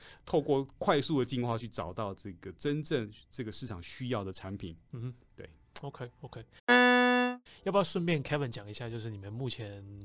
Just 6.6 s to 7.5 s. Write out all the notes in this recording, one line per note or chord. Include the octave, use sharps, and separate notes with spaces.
B3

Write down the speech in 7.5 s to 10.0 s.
要不要顺便 Kevin 讲一下，就是你们目前